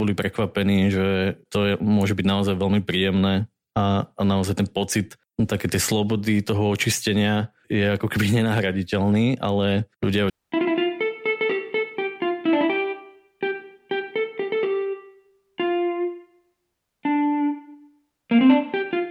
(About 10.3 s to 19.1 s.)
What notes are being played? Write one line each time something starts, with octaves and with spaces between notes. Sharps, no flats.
E4
F4
E4
F4
A4
A4
A4
G4
A4
G4
F4
E4
D4
E4
G4
G4
G4
A4
G4
A4
G4
F4
D4
A#3
C4
D4
G4
F4